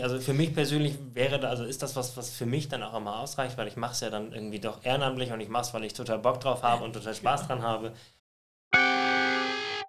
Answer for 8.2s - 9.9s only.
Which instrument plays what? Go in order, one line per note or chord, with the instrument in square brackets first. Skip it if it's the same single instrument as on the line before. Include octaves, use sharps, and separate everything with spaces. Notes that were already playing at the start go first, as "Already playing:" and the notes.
[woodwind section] C4 G4 [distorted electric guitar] G#4 G5 [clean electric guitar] F#5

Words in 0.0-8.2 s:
Also für mich persönlich wäre also ist das was, was für mich dann auch immer ausreicht, weil ich mache es ja dann irgendwie doch ehrenamtlich und ich mache es, weil ich total Bock drauf habe und total Spaß dran habe.